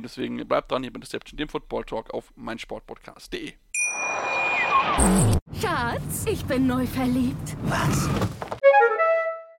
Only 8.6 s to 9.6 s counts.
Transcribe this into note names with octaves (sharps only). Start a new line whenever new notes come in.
C#5
G#5
A#4
A4
E5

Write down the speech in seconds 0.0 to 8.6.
Deswegen bleibt dran hier bei Deception, dem Football Talk auf meinsportpodcast.de. Schatz, ich bin neu verliebt. Was?